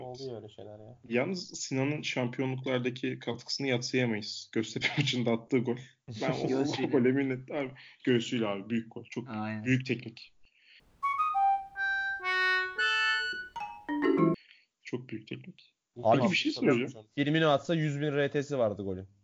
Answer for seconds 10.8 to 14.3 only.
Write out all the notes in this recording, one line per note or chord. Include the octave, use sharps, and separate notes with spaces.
C#6
D#6
G5
G5
F#4
A4 F#6
G#5 A#5
D4
C#4 E4 F#4 G4 A4
E3 G3 G#3 E4 F4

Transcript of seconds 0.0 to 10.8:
Oluyor öyle şeyler ya. Yalnız Sinan'ın şampiyonluklardaki katkısını yatsıyamayız. Göztepe maçında attığı gol. Ben o gole minnet abi. Göğsüyle abi büyük gol. Çok Aynen. büyük teknik.